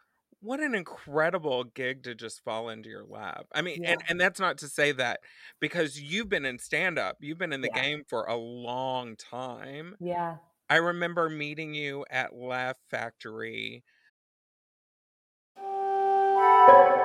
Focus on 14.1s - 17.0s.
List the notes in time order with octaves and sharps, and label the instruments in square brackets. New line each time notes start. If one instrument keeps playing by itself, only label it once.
[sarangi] G4
[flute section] A4 F#5 B5
[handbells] C5 C#5 G#6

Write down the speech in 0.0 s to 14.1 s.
what an incredible gig to just fall into your lap. I mean, Yeah. and and that's not to say that because you've been in stand up, you've been in the Yeah. game for a long time. Yeah. I remember meeting you at Laugh Factory